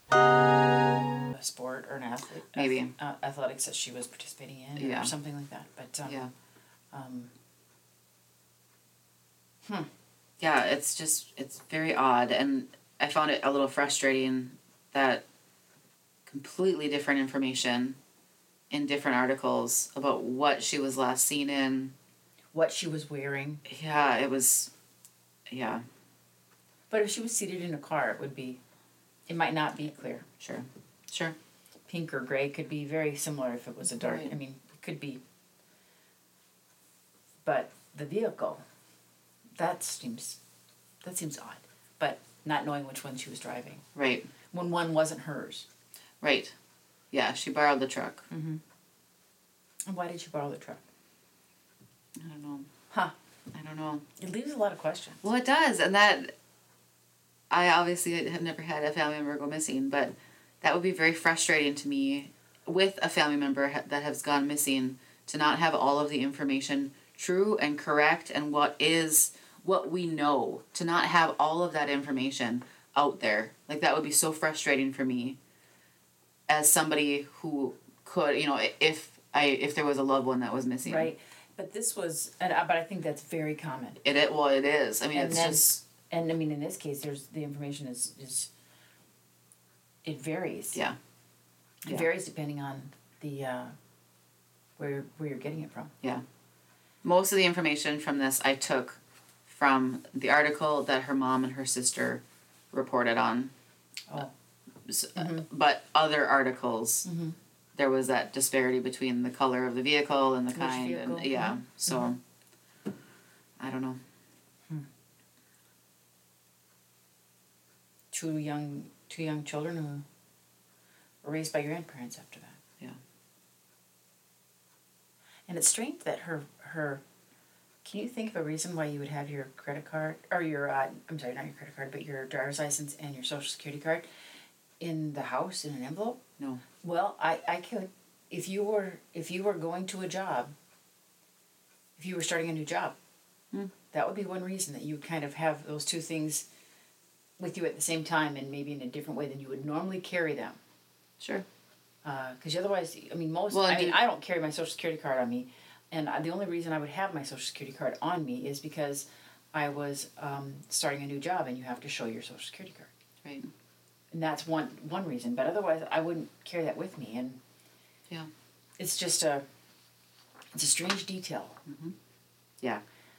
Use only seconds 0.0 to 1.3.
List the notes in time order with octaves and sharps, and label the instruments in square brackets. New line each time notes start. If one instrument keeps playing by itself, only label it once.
[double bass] C#3 B3 [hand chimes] G4 F#5 F#6 [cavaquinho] D#5 [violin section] G#5 A#5